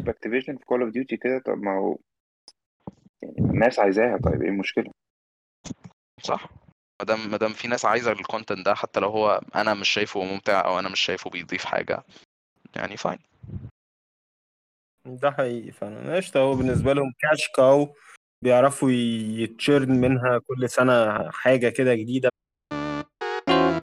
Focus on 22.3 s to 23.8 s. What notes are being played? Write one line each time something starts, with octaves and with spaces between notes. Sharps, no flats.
D2 D4
F#4 G#4 A#4
E2 E3 C#4 F4 F#4 C5